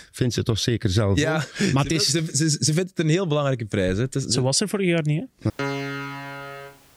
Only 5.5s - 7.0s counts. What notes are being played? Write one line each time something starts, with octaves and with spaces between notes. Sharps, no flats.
C#3